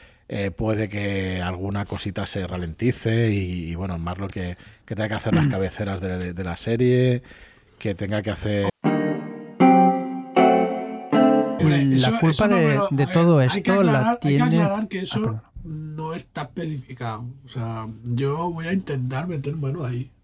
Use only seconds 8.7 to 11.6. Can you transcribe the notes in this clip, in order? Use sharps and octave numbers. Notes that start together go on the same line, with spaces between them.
D#2 D3 G3 A#3 D#4
F#3 C4 G4
F#2 F#3 A3 C4 F#4
D3 A3 C4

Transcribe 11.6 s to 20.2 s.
la culpa de, todo esto la tiene... Hay que aclarar que eso ah, no está especificado. O sea, yo voy a intentar meter mano ahí.